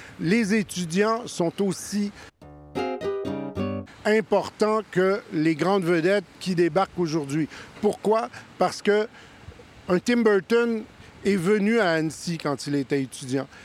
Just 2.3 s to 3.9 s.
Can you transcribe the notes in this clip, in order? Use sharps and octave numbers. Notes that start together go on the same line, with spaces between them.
D2
C4 F#4 G#4 C5 C#5 F5
G4 B4 D#5
C#3 F3 G3 C#4 D#4
G2 G3 B3 C#5